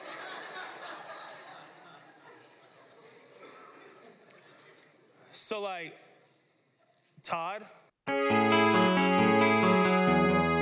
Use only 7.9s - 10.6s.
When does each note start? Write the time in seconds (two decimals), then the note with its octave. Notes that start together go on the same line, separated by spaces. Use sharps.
8.08 C#4 G#4
8.30 A2
8.52 E4
8.74 F#3
8.96 C#4 G#4
9.18 A2
9.41 E4
9.63 F#3
9.85 F#3
10.07 E2
10.29 E2